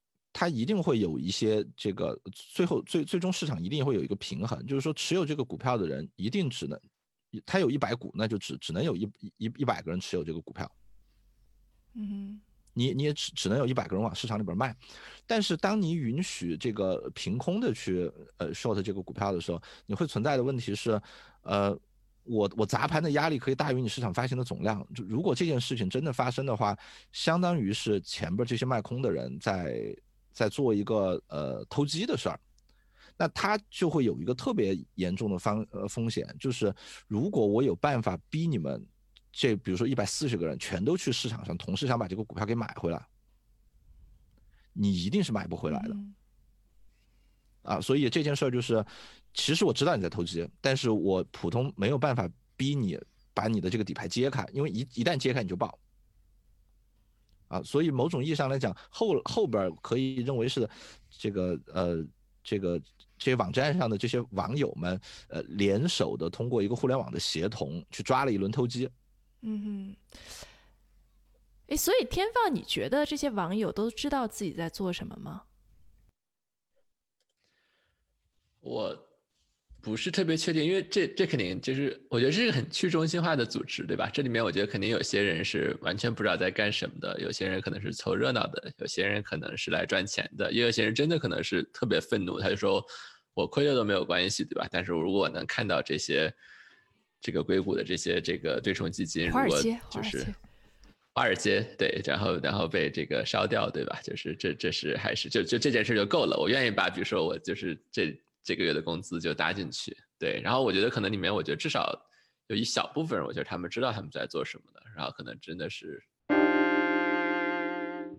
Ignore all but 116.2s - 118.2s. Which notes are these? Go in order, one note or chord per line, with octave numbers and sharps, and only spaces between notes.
F3 D4 D#4 G4